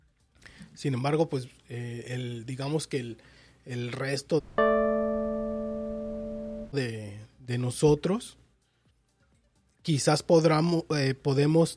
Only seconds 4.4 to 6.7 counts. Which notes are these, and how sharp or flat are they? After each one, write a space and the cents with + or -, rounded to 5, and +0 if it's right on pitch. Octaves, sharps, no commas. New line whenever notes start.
A3 +0 D5 +0